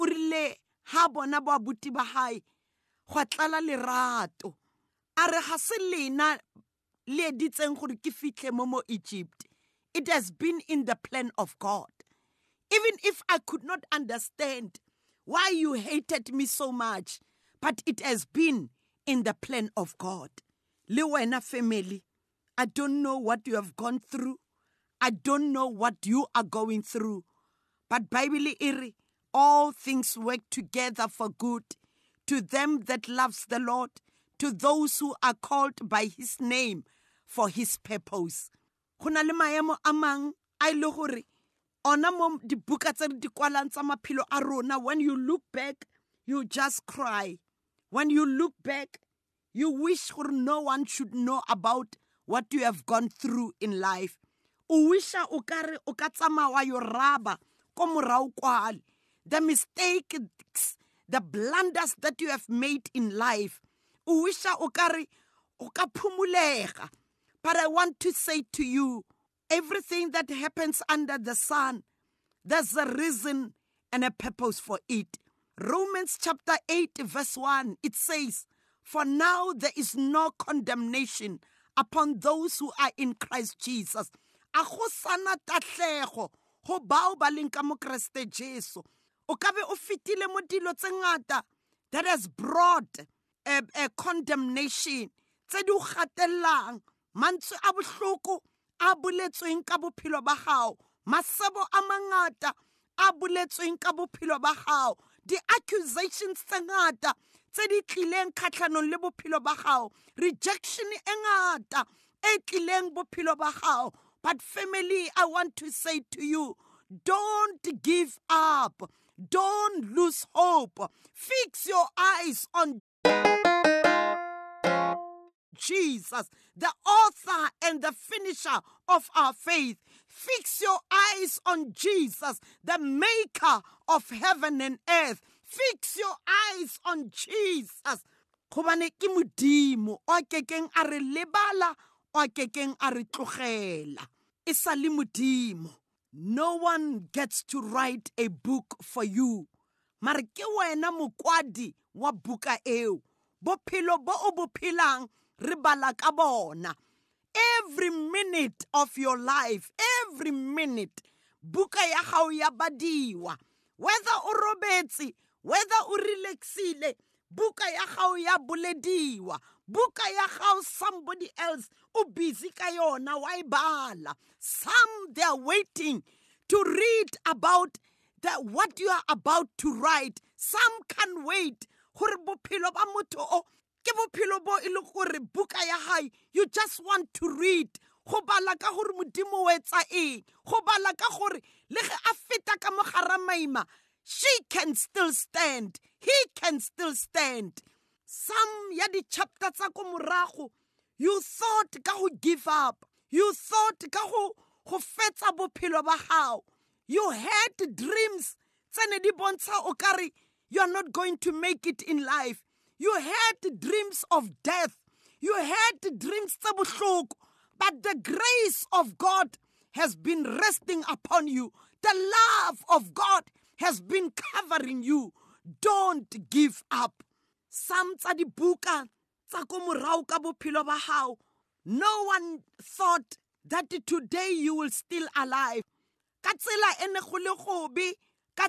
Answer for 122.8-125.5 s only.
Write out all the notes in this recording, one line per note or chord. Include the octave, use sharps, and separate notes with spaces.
G#3 B3 D#4 B4
G#4
F4
D#4
G#3 D#4 F4
F3 G#3 C#4